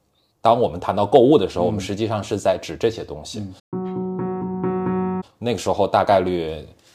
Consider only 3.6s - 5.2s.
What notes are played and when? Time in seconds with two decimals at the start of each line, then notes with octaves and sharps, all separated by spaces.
3.73 F#3
3.96 F#3
4.19 F#3
4.42 F#3
4.63 F#3
4.86 F#3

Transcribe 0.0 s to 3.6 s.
当我们谈到购物的时候，我们实际上是在指这些东西。